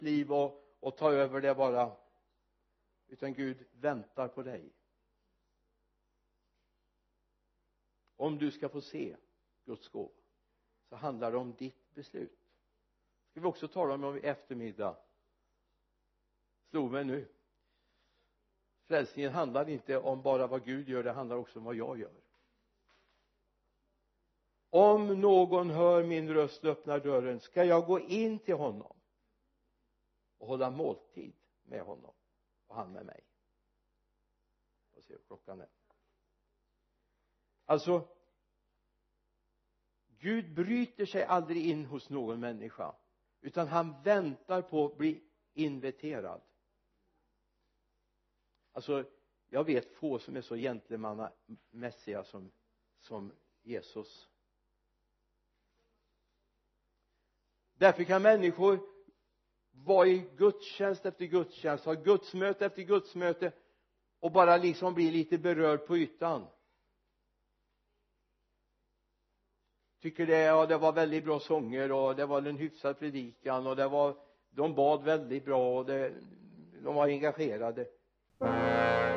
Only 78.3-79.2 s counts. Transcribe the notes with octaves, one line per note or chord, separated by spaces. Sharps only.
F2 A#2 C4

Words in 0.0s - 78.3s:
liv och, och ta över det bara. Utan Gud väntar på dig. Om du ska få se Guds gåva så handlar det om ditt beslut. Ska vi också tala om i eftermiddag? Slog mig nu frälsningen handlar inte om bara vad Gud gör det handlar också om vad jag gör. Om någon hör min röst och öppnar dörren ska jag gå in till honom och hålla måltid med honom och han med mig? Och se hur klockan är. Alltså Gud bryter sig aldrig in hos någon människa utan han väntar på att bli inviterad alltså jag vet få som är så gentlemannamässiga som som Jesus. Därför kan människor vara i gudstjänst efter gudstjänst ha gudsmöte efter gudsmöte och bara liksom bli lite berörd på ytan. Tycker det, ja det var väldigt bra sånger och det var en hyfsad predikan och det var de bad väldigt bra och det, de var engagerade